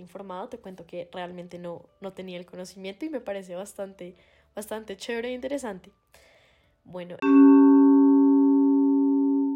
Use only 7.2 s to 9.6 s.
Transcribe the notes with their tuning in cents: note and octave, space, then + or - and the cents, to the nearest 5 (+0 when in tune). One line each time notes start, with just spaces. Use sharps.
C#4 +0 G4 +0 A5 +30